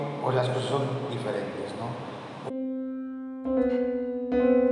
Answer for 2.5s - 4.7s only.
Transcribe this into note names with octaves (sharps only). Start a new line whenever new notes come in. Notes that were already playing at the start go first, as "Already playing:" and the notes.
Already playing: C4
C4
B3
B3
C4